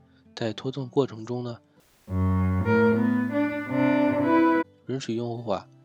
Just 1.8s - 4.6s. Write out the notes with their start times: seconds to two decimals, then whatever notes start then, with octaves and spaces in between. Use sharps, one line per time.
2.09 F#2
2.65 A2 A#4
2.96 B3
3.33 D4
3.68 C3 D4
4.22 E4 B4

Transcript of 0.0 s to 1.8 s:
在拖动过程中呢，